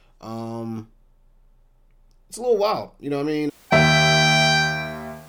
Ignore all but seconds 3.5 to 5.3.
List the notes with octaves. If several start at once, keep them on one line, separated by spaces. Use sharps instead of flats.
D#2 E5 G5